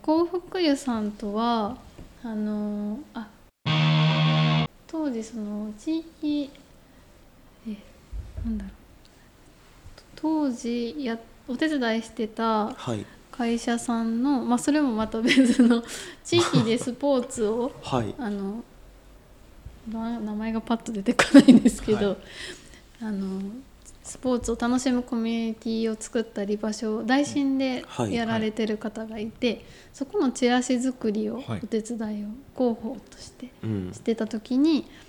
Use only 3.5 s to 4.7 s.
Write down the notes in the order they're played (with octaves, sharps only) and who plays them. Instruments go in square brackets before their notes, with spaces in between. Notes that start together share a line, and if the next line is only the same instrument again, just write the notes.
[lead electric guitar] D#2 D#3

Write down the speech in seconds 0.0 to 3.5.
幸福湯さんとはあのあ